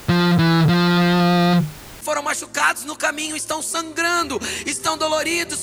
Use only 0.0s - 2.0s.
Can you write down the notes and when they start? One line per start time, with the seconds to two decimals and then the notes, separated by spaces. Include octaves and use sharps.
0.09 F3
0.39 E3
0.69 F3